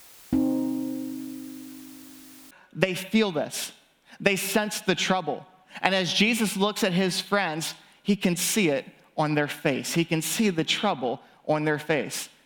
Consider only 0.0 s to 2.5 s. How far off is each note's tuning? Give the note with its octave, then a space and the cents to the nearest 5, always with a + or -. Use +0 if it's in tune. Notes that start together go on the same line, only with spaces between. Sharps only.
C4 +0 D#4 +0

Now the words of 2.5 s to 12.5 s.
they feel this. They sense the trouble. And as Jesus looks at his friends, he can see it on their face. He can see the trouble on their face.